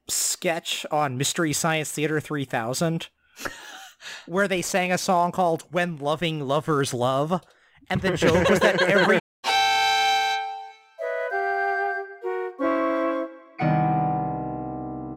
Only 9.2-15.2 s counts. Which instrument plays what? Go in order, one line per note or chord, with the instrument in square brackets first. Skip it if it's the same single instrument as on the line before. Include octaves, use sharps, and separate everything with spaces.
[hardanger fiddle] A4 G5
[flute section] B4 C#5 D#5 E5
G4 F5 G6
F#4 A#4
C#4 E4 C5 C#6
[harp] C2 D#3 B3 F#5 C#7 D7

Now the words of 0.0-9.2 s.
sketch on Mystery Science Theater 3000 where they sang a song called When Loving Lovers Love. And the joke was that every